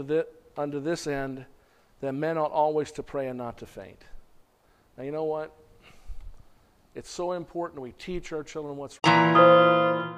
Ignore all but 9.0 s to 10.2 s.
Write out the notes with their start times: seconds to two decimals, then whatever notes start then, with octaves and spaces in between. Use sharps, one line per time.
9.04 A#2 E3 A#5
9.35 F4 C5 D#6